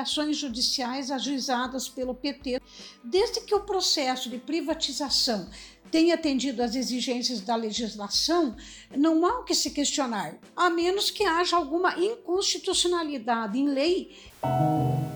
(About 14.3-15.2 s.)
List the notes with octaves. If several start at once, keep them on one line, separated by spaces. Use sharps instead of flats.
F1 E5 F#5
D#3
F1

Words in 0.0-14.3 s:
ações judiciais ajuizadas pelo PT, desde que o processo de privatização tenha atendido às exigências da legislação, não há o que se questionar, a menos que haja alguma inconstitucionalidade em lei